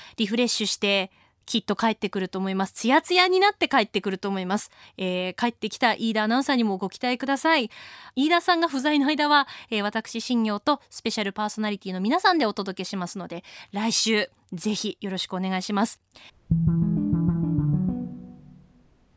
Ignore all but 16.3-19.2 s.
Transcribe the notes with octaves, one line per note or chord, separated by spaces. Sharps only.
E3
E3
G#3
D4
E3
E3
D4
D3
F#3
B3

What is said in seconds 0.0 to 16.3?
リフレッシュして、きっと帰ってくると思います。ツヤツヤになって帰ってくると思います。えー帰ってきた飯田アナウンサーにもご期待ください。飯田さんが不在の間は、えー私、新業とスペシャルパーソナリティの皆さんでお届けしますので、来週、ぜひよろしくお願いします。